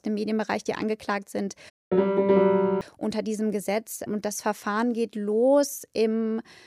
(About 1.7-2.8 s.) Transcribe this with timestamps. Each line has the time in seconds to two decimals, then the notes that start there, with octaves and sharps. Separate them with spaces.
1.91 F#3
1.97 G3
2.17 G3
2.29 G3
2.36 F#3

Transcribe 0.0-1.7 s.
dem Medienbereich, die angeklagt sind